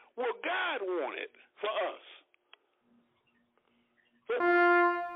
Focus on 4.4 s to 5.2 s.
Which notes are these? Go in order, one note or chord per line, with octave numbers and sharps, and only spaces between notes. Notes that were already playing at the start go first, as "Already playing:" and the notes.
Already playing: F4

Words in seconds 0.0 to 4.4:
will God want it for us? So